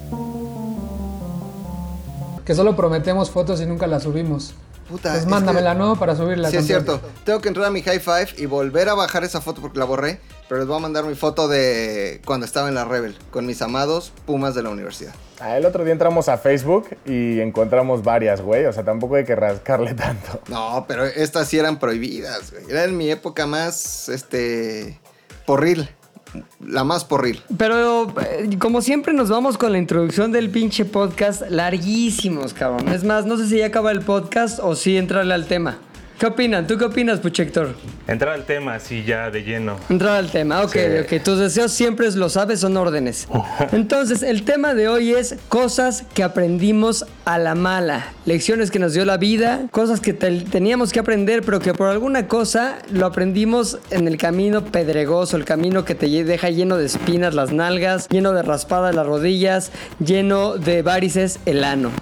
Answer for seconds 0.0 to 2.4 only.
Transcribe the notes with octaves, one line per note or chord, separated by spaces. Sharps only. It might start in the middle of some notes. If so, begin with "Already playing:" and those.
Already playing: D2
A#3
C#3 A#3
A3
C#2 G3
G3
C#3 F3
G3
C#2 F3
C#3
F3